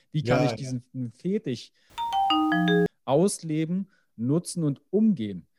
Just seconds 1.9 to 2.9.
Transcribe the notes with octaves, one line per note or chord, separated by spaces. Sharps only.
A#5
G5
D#4
F3
G#4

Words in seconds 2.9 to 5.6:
ausleben, nutzen und umgehen.